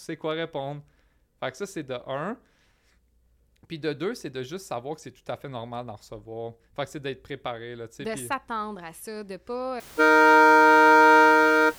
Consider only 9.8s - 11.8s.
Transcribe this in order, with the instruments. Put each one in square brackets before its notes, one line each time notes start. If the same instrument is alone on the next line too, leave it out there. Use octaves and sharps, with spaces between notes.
[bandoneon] D#4 A#4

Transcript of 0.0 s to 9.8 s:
sais quoi répondre. Fait que ça, c'est de 1. Puis de deux, c'est de juste savoir que c'est tout à fait normal d'en recevoir. Fait que c'est d'être préparé, là, tu sais. De s'attendre à ça, de pas...